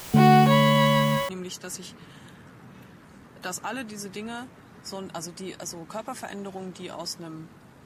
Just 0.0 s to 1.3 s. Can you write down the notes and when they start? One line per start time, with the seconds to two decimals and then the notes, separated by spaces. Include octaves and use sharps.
0.14 D3 A3 F#4 F#5
0.48 C#5 B5